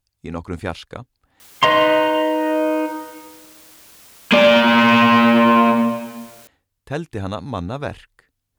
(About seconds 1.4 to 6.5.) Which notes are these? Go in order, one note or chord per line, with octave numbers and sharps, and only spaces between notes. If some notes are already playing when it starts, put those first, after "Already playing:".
D#4 B4 D#5 A#5 C6
A#3 D5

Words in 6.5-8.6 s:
teldi hana manna verk.